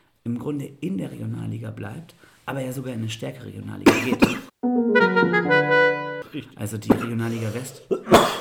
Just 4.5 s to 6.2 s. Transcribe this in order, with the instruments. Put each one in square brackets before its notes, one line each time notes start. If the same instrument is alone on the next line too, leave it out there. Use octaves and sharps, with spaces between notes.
[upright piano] B3
A#3
G#3
[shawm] B4
[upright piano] F#3 [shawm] A#4
[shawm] A#4
[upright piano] F3
[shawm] G#4
[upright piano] D3
[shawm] B4
B4